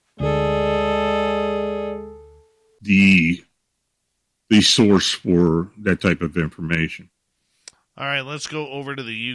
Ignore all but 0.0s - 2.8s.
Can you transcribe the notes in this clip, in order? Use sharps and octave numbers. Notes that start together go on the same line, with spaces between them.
D2 D3 G#3 G#4 A4 D5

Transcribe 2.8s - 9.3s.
the the source for that type of information. All right, let's go over to the